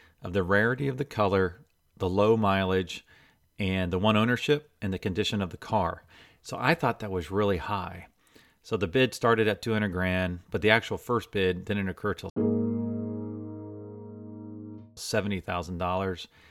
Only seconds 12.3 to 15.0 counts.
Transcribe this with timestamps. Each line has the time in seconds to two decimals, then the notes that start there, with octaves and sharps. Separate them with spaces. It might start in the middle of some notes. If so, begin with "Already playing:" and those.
12.36 G#2 A#3 G#4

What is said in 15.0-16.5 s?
$70,000.